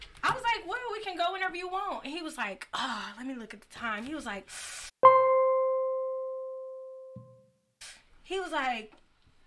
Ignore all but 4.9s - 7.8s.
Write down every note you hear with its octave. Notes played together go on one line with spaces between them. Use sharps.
C5 C6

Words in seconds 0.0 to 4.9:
I was like, well, we can go whenever you want. And he was like, ah, let me look at the time. He was like,